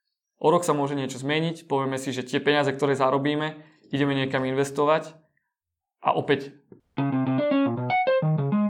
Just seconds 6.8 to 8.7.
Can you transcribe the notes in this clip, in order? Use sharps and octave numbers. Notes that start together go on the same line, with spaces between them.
C#3
C3
C3
D4
C#4
A#2
B2
F#5
C5
D#3
C#3
G#3